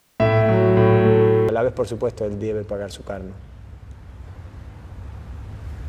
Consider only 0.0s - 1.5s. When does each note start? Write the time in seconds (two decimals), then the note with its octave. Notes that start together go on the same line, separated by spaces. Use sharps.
0.20 A2 E5
0.48 F#3
0.77 A2
1.05 A3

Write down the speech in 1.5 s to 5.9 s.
a la vez por supuesto él debe pagar su karma.